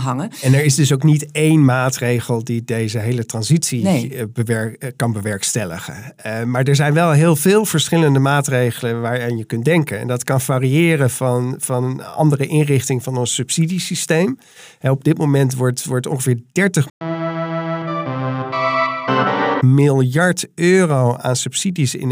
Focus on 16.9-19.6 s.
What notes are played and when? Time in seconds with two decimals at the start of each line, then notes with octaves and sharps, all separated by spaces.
17.01 E3
17.87 D5
18.06 C3
18.52 E5 B5 C#6 D6
19.08 C3 G3 A3 C4 F#5 E6
19.27 C#4 D4 G4 A#4 B4